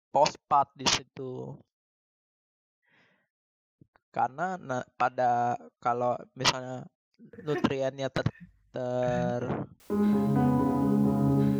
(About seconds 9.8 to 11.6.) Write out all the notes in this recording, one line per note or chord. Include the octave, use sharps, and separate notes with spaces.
G#3
C#3
B3
C#3
G#3
C#3
G#3